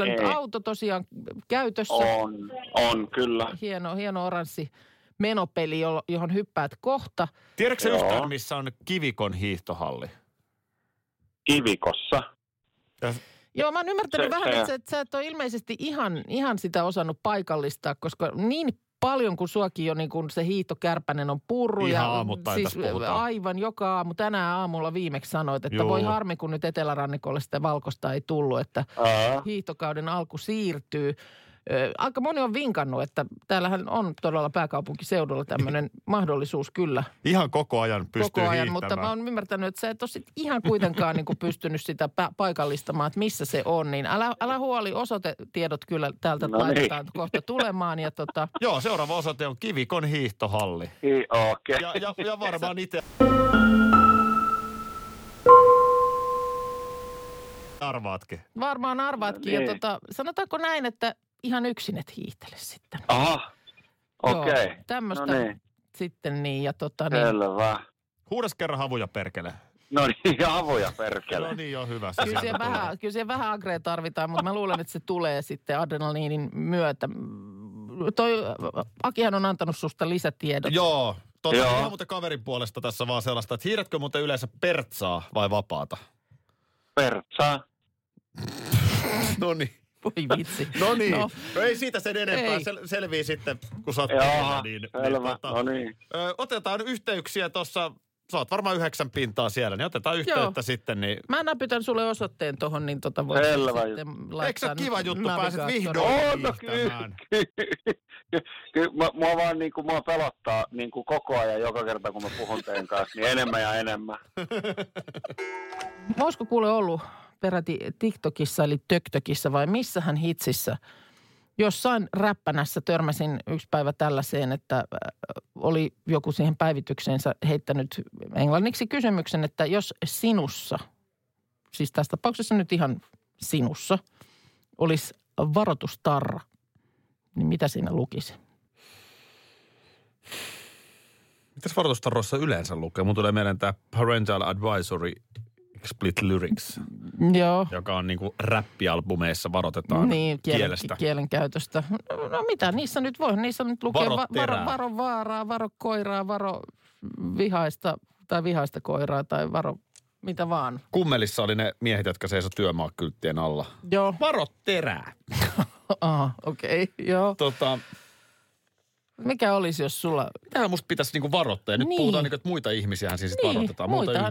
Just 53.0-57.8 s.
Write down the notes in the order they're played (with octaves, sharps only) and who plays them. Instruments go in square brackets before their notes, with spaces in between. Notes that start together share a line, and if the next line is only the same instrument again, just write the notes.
[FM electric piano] G#1 [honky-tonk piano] C4
[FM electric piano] A3 [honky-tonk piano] F6
[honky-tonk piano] E6
[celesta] B4 C6